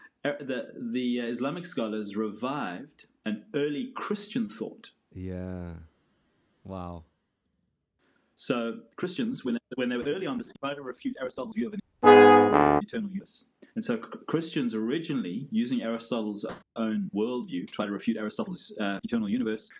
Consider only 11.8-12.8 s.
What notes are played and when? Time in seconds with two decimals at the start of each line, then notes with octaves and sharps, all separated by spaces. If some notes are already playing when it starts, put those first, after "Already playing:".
12.03 G#2 G#3 B3 G#4
12.51 D2